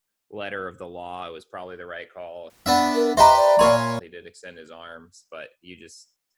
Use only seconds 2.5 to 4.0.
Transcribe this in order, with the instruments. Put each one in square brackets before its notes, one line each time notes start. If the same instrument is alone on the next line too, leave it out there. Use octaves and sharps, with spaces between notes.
[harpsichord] B3 D4 E5
[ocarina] A#4
[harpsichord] G4 B4 C5 [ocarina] D#5 [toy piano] E5 A#5
[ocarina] D5
[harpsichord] A#2 C#5 G#5 [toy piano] A#4 B5 C6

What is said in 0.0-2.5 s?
letter of the law, it was probably the right call.